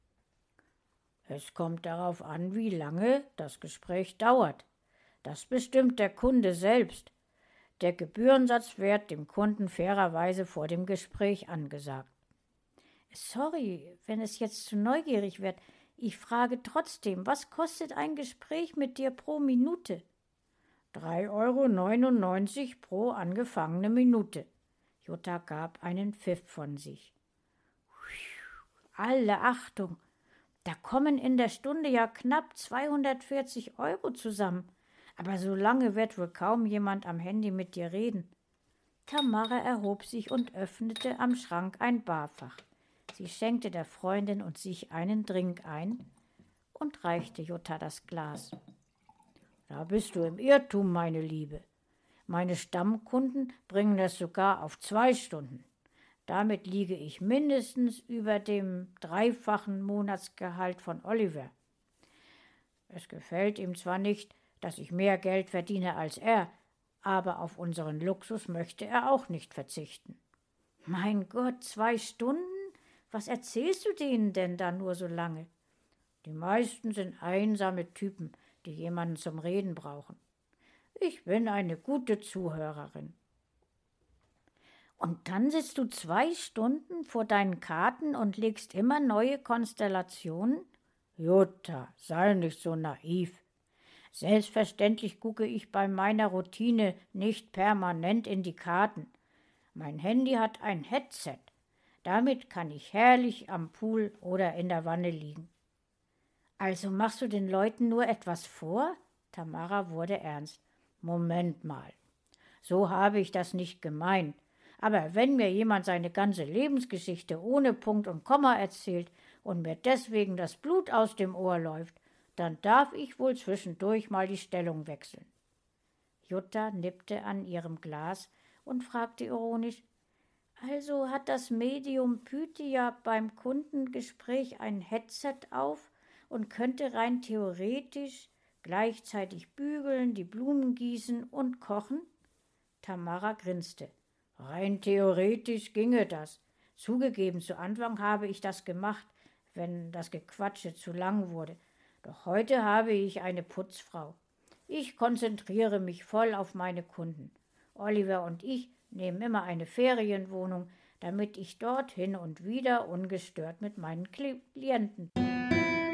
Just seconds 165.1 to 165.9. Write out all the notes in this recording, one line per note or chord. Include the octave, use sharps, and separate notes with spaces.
B3
E4